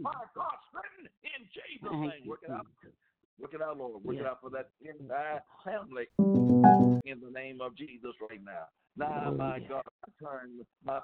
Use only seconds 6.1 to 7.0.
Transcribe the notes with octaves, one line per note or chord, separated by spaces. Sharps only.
G3
B2
B2
G3 F#5 G#5
B2